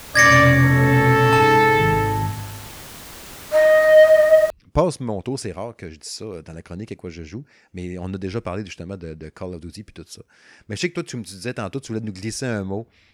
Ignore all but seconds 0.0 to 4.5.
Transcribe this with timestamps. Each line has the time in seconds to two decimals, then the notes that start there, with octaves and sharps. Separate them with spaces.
0.15 F1 B2 C#4 D5 G#6 A#6 C#7
0.64 A4
1.33 G#2 A5
1.75 G#1
3.52 D#5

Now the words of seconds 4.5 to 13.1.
passe mon tour. C'est rare que je dis ça dans la chronique à quoi je joue. Mais on a déjà parlé justement de, Call of Duty puis tout ça. Mais je sais que toi, tu me disais tantôt, tu voulais nous glisser un mot